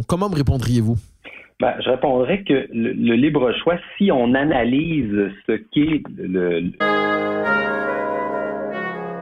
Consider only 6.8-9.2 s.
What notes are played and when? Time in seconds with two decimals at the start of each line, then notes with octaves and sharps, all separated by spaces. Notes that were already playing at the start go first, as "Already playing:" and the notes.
Already playing: G#2 D#3 G#3 G#4
7.44 D#2 C#3 G#3 A#4
7.66 C#5
7.87 B4
8.08 B4
8.30 A#4
8.72 C#2 C#3 F3 F#4
8.93 G#4